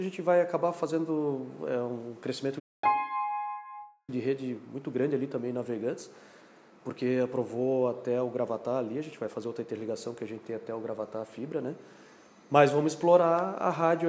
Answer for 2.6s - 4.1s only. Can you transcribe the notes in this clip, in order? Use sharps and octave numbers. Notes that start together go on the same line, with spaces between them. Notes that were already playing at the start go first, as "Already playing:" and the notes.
G#5 C6